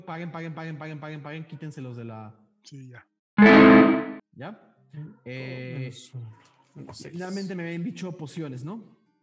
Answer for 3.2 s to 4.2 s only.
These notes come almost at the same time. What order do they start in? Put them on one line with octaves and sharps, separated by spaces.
G#3 A4 E4 C4 D#4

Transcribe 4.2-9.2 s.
¿Ya? Eh, finalmente me habían dicho pociones, ¿no?